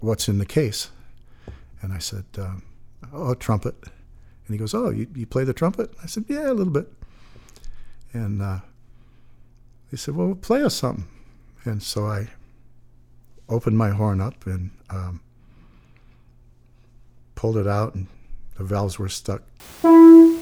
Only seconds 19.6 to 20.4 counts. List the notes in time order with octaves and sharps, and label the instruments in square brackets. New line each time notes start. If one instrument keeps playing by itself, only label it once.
[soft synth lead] E4